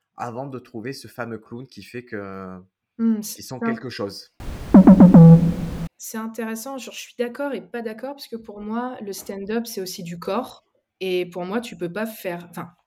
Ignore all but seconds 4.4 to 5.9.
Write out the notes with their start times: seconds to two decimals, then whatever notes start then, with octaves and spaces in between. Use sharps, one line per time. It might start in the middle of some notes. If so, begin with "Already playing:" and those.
4.74 F#3
4.87 F#3
5.00 F3
5.14 E3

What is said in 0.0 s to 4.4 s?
avant de trouver ce fameux clown qui fait que mmh, ils sont quelque chose.